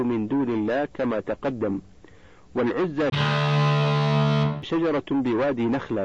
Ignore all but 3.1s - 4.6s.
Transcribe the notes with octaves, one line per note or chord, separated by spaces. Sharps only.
D2 D3